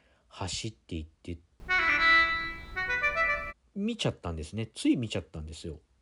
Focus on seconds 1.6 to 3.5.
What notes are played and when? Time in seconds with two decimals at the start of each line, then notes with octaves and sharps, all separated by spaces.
1.70 F#4
1.79 E4
1.89 D4
1.99 E4
2.77 F#4
2.89 B4
3.03 D5
3.16 E5
3.29 D5